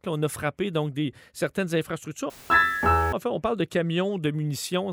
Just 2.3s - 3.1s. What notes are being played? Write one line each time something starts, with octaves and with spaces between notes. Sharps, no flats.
E6 G#6 A6 B6
E2 E6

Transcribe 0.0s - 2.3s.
on a frappé donc des, certaines infrastructures.